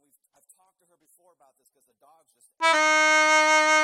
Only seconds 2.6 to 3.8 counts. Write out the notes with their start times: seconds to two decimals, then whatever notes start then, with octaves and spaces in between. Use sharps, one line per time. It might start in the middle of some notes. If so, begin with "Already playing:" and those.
2.62 E4
2.73 D#4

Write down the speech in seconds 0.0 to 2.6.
we've, I've talked to her before about this because the dog's just